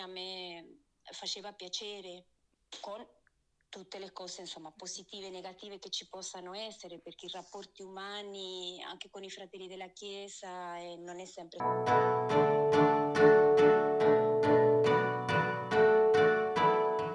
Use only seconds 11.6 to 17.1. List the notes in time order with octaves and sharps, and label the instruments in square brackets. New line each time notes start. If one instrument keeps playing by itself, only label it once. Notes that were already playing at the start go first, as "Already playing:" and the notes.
Already playing: [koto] B2 F#3 B3 E4 A4
B2 F#3 B3 E4 A4
D3 A3 D4 A4 D5
D3 A3 D4 A4 D5
F#3 A3 D4 F#4 A4
F#3 A3 D4 F#4 A4
B2 A3 D4
B2 A3 D4
F#3 B3 F#4 D5
F#3 B3 F#4 D5
A3 F#4 A4 D5
A3 F#4 A4 D5
F#3 B3 E4 A4 D5
F#3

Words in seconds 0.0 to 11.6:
a me faceva piacere con tutte le cose insomma positive e negative che ci possano essere perché i rapporti umani anche con i fratelli della Chiesa eh, non è sempre